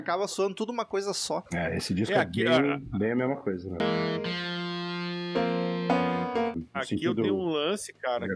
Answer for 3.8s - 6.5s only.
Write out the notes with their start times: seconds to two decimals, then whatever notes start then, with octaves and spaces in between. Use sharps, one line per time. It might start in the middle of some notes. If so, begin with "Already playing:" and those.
Already playing: E3 G#3 A#3
4.25 F3
5.35 A#3 C4
5.90 B3 C#4
6.35 A#3